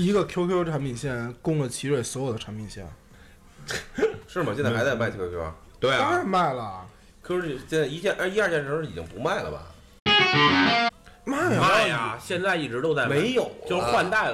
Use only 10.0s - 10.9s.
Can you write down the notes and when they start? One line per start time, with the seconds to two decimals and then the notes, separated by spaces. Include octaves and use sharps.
10.07 G#4
10.20 F#4
10.34 D3
10.47 F#2
10.66 A#3